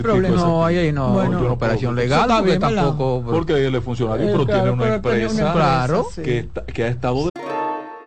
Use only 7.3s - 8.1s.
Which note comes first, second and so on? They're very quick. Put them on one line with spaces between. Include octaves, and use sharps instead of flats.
F4 A#4 C#5 D#4 A4